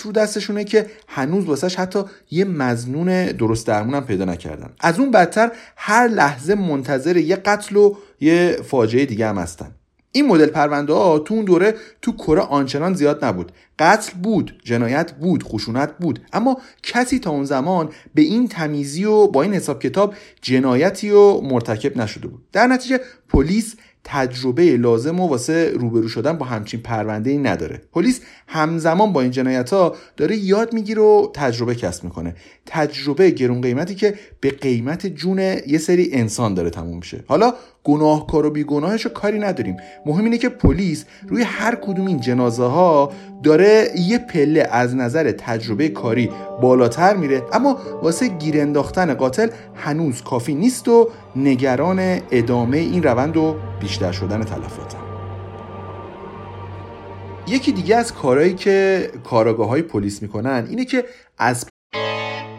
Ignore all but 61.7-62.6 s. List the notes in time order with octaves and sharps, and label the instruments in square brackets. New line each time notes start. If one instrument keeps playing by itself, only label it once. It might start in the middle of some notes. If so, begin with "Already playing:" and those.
[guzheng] A2 [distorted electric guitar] C#4 [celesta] D5 C6 C7 [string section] D#5 F#5 A5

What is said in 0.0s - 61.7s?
رو دستشونه که هنوز واسش حتی یه مظنون درست درمون پیدا نکردن. از اون بدتر هر لحظه منتظر یه قتل و یه فاجعه دیگه هم هستن. این مدل پرونده ها تو اون دوره تو کره آنچنان زیاد نبود. قتل بود جنایت بود خشونت بود اما کسی تا اون زمان به این تمیزی و با این حساب کتاب جنایتی و مرتکب نشده بود. در نتیجه پلیس تجربه لازم و واسه روبرو شدن با همچین پرونده ای نداره. پلیس همزمان با این جنایت ها داره یاد می‌گیره و تجربه کسب می‌کنه. تجربه گرون قیمتی که به قیمت جون یه سری انسان داره تموم میشه. حالا گناهکار و بیگناهش رو کاری نداریم. مهم اینه که پلیس روی هر کدوم این جنازه ها داره یه پله از نظر تجربه کاری بالاتر میره. اما واسه گیر انداختن قاتل هنوز کافی نیست و نگران ادامه این روند و بیشتر شدن تلفاتم یکی دیگه از کارهایی که کاراگاه های پلیس می‌کنن اینه که از